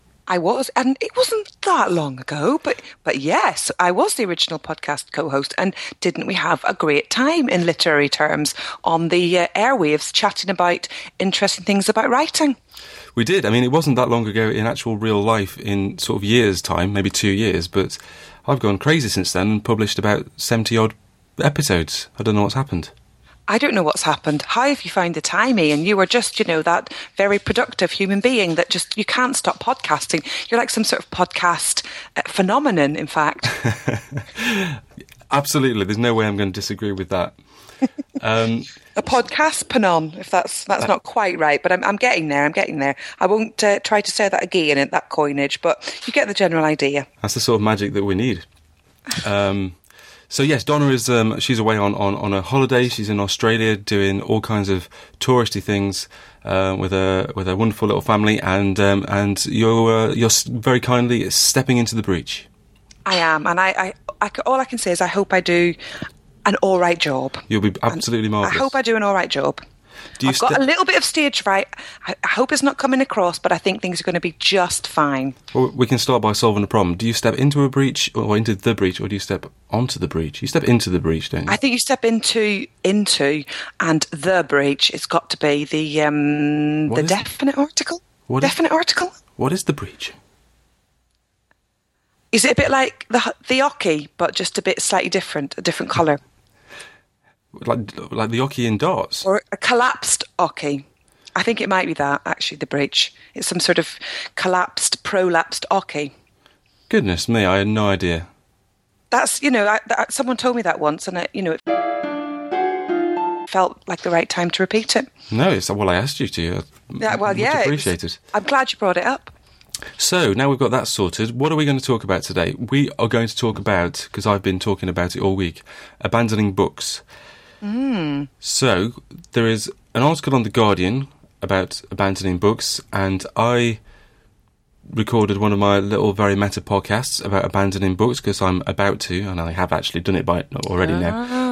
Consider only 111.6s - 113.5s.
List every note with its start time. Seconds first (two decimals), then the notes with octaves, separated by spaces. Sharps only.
111.67 E4 G#4 D5 F5
112.03 D4
112.51 F#4 G#4 C5
112.88 D#4 F4
113.17 A5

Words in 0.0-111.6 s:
I was, and it wasn't that long ago, but but yes, I was the original podcast co-host, and didn't we have a great time in literary terms on the uh, airwaves, chatting about interesting things about writing? We did. I mean, it wasn't that long ago in actual real life, in sort of years' time, maybe two years, but I've gone crazy since then and published about seventy odd episodes. I don't know what's happened. I don't know what's happened. How have you found the timing? And you are just, you know, that very productive human being that just, you can't stop podcasting. You're like some sort of podcast uh, phenomenon, in fact. Absolutely. There's no way I'm going to disagree with that. Um, a podcast panon, if that's that's not quite right, but I'm, I'm getting there. I'm getting there. I won't uh, try to say that again in that coinage, but you get the general idea. That's the sort of magic that we need. Um, so yes, Donna is um, she's away on, on, on a holiday. She's in Australia doing all kinds of touristy things uh, with a with a wonderful little family, and um, and you're uh, you're very kindly stepping into the breach. I am, and I, I, I, all I can say is I hope I do an all right job. You'll be absolutely marvelous. I hope I do an all right job. I've got a little bit of stage fright. I, I, hope it's not coming across, but I think things are going to be just fine. Well, we can start by solving the problem. Do you step into a breach or into the breach, or do you step onto the breach? You step into the breach, don't you? I think you step into into and the breach. It's got to be the um, the definite article. What definite is, article. What is the breach? Is it a bit like the the oche, but just a bit slightly different, a different colour? Like like the oche in dots, or a collapsed oche. I think it might be that actually. The breach. It's some sort of collapsed, prolapsed oche. Goodness me, I had no idea. That's you know, I, that, someone told me that once, and it, you know, it